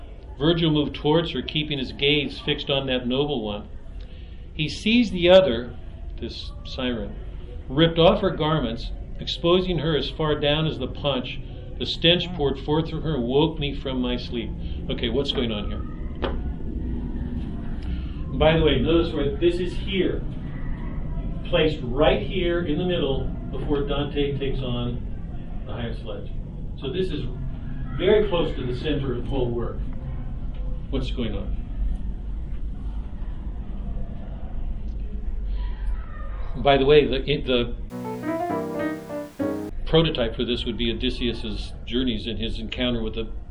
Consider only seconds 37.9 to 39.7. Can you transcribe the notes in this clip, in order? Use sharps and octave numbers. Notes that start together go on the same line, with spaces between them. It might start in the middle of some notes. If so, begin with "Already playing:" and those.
Already playing: B2 F#3 B3
A4
D#4
E4
F4
G2 E3 G3 A#3 E4
D4
D#4
D4
F#2 D#3 G#3 C#4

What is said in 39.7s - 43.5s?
prototype for this would be Odysseus's journeys and his encounter with the